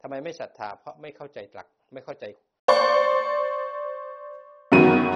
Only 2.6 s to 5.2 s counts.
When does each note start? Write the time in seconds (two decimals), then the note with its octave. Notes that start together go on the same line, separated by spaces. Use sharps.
2.68 C5 D5 C#6
4.72 F#2 D#3 F#3 B3 D#7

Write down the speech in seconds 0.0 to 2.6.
ทำไมไม่ศรัทธา เพราะไม่เข้าใจหลัก ไม่เข้าใจ